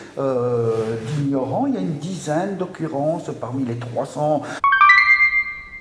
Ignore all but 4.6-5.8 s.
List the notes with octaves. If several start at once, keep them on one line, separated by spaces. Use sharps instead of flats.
C#6
G6
D6
B6
C7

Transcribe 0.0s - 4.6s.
euh, d'ignorants, il y a une dizaine d'occurrences parmi les 300,